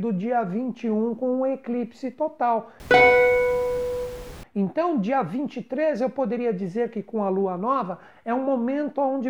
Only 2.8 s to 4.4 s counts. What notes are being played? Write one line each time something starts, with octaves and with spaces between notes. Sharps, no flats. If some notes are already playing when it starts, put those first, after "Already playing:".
B4 F#5